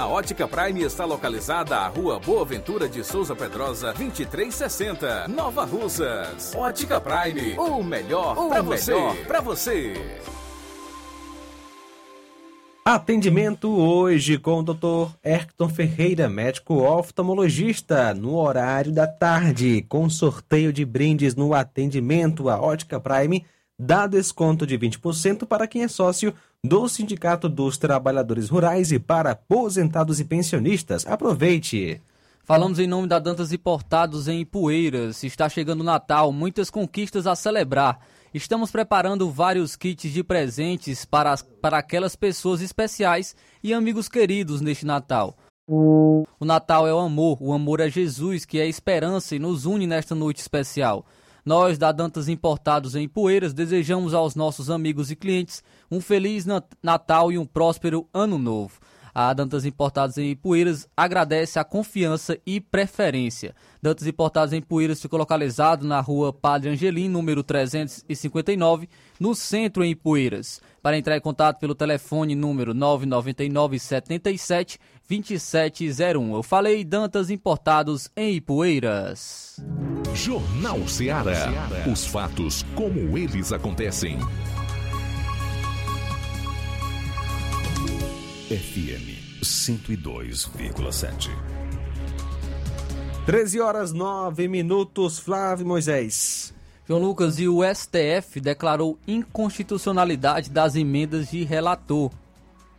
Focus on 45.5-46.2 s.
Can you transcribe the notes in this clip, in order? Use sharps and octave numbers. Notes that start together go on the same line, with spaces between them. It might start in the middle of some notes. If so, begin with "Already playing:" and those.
D#3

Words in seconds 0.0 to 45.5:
A Ótica Prime está localizada à Rua Boa Ventura de Souza Pedrosa, 2360, Nova Russas. Ótica Prime, o melhor para você. Pra você. Atendimento hoje com o Dr. Erkton Ferreira, médico oftalmologista, no horário da tarde, com sorteio de brindes no atendimento. A Ótica Prime dá desconto de 20% para quem é sócio do Sindicato dos Trabalhadores Rurais e para aposentados e pensionistas. Aproveite! Falamos em nome da Dantas Importados em Ipueiras. Está chegando o Natal, muitas conquistas a celebrar. Estamos preparando vários kits de presentes para, as, para aquelas pessoas especiais e amigos queridos neste Natal.